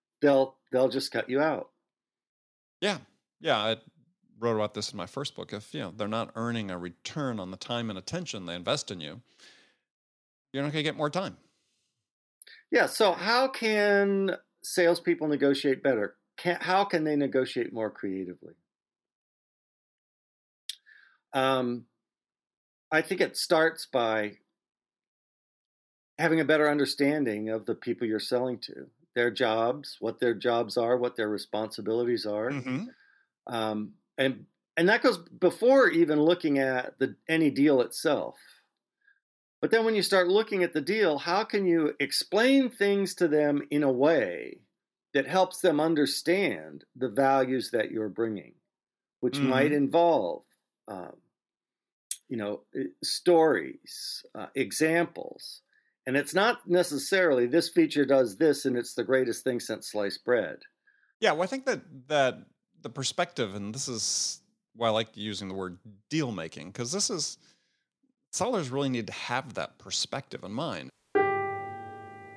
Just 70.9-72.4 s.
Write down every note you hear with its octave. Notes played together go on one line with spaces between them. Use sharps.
G4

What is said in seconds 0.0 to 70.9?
they'll they'll just cut you out. Yeah, yeah. I wrote about this in my first book. If you know they're not earning a return on the time and attention they invest in you, you're not going to get more time. Yeah. So how can salespeople negotiate better? Can, how can they negotiate more creatively? Um, I think it starts by having a better understanding of the people you're selling to, their jobs, what their jobs are, what their responsibilities are, mm-hmm. um, and and that goes before even looking at the any deal itself. But then when you start looking at the deal, how can you explain things to them in a way that helps them understand the values that you're bringing, which mm-hmm. might involve um, you know, stories, uh, examples. And it's not necessarily this feature does this and it's the greatest thing since sliced bread. Yeah, well, I think that that the perspective, and this is why I like using the word deal making, because this is sellers really need to have that perspective in mind.